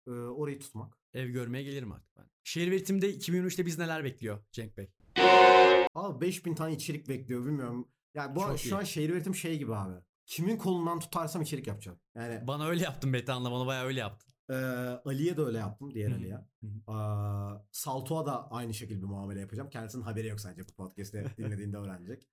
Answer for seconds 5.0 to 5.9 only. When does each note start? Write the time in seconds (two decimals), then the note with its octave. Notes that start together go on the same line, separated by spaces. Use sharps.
5.18 F#4 A#4 C5 C#5 F#5